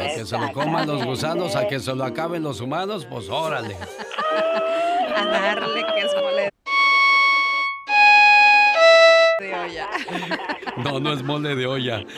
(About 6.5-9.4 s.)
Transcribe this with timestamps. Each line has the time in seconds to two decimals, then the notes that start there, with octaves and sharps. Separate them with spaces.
6.69 C#6
7.90 G#5
8.77 E5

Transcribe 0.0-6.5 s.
De que se lo coman los gusanos, a que se lo acaben los humanos, pues órale. a darle que es mole